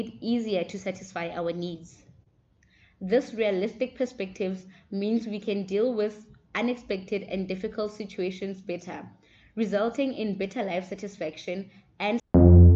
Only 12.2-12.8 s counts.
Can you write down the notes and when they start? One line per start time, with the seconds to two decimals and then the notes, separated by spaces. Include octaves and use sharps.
12.34 F2